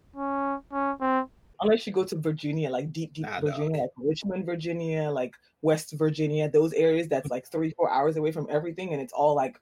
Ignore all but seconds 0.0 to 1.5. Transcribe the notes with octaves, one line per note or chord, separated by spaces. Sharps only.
C#4
C#4
C4